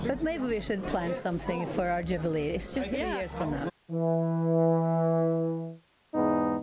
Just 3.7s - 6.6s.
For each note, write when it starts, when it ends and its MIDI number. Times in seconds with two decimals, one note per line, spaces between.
3.91 5.72 52
6.14 6.58 40
6.14 6.58 44
6.14 6.58 56
6.14 6.58 59
6.14 6.58 63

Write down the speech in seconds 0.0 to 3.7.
But maybe we should plan something for our jubilee. It's just two Yeah. years from now.